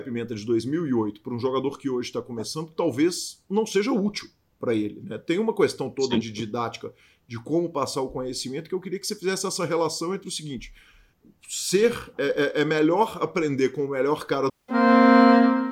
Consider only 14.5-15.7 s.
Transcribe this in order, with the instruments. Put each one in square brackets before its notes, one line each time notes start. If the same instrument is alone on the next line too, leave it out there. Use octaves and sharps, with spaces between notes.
[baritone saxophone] A#3 [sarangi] C4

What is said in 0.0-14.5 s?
Pimenta de 2008 para um jogador que hoje está começando, talvez não seja útil para ele. Né? Tem uma questão toda Sim. de didática, de como passar o conhecimento, que eu queria que você fizesse essa relação entre o seguinte: ser é, é, é, melhor aprender com o melhor cara